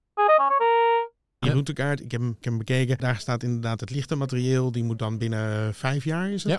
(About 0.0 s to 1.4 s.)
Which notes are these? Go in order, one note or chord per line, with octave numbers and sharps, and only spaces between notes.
G#4
D#5
C#4
C#5
A#4